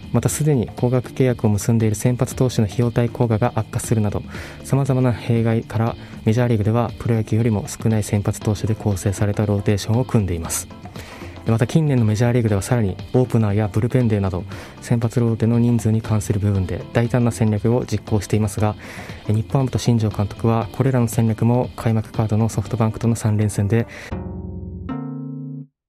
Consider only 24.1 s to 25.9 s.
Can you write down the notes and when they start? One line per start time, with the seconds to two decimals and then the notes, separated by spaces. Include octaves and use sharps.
24.11 C2 F2 G#2 F#3
24.89 D3 E3 A#3 C4